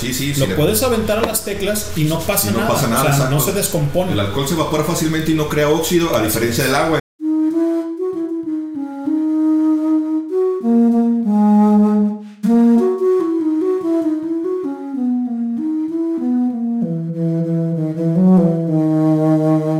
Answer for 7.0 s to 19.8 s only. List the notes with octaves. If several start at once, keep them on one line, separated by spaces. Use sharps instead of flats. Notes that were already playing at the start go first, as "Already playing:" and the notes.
D#4
E4
F#4
E4
E4
D#4
C#4
D#4
F#4
A#3
A#3
G#3
G#3
A#3
F#4
F#4
E4
D#4
F#4
E4
D#4
E4
F#4
C#4
B3
A#3
D#4
E4
B3
A#3
E3
E3
E3
D#3
E3
F#3
E3
D#3